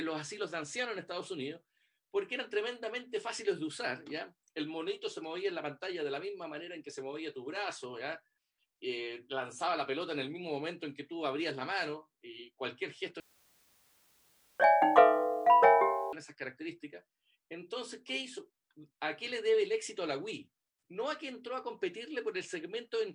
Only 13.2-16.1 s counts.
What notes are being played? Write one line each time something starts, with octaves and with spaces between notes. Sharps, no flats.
C#5 D5 E5 G#5
D#4 G5
A4 B4 E5 F5 C6 D6
F5 B5
A#4 C#5 E5 G5 G#5
G4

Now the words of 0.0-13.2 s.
los asilos de ancianos en Estados Unidos, porque eran tremendamente fáciles de usar, ¿ya? El monito se movía en la pantalla de la misma manera en que se movía tu brazo, ¿ya? Eh, lanzaba la pelota en el mismo momento en que tú abrías la mano, y cualquier gesto